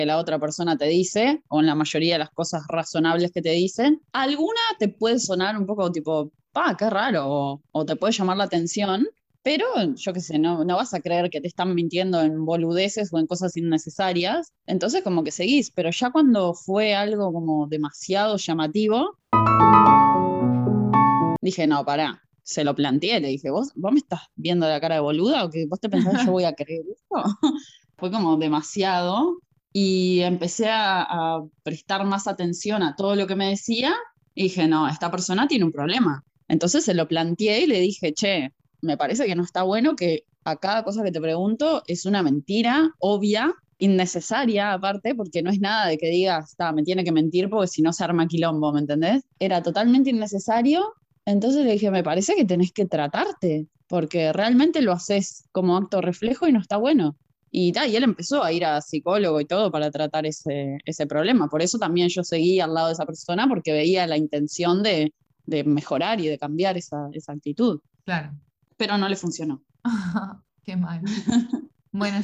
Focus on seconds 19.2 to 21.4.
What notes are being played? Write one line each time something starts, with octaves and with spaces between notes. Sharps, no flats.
A2 B5 D#6
C#6 E6
E3 G#3 A5 C#6
B5 D#6
C#3 A5 C#6
F#3
B2
G#3
C#3 A5 C#6
E3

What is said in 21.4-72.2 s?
dije, no, pará. Se lo planteé, le dije, ¿vos, vos me estás viendo la cara de boluda o que vos te pensás que yo voy a creer esto? fue como demasiado y empecé a, a prestar más atención a todo lo que me decía y dije, no, esta persona tiene un problema. Entonces se lo planteé y le dije, che, me parece que no está bueno que a cada cosa que te pregunto es una mentira obvia innecesaria aparte, porque no es nada de que digas, está, me tiene que mentir porque si no se arma quilombo, ¿me entendés? Era totalmente innecesario, entonces le dije, me parece que tenés que tratarte, porque realmente lo haces como acto reflejo y no está bueno. Y, ta, y él empezó a ir a psicólogo y todo para tratar ese, ese problema. Por eso también yo seguí al lado de esa persona, porque veía la intención de, de mejorar y de cambiar esa, esa actitud. Claro. Pero no le funcionó. Qué mal. Bueno,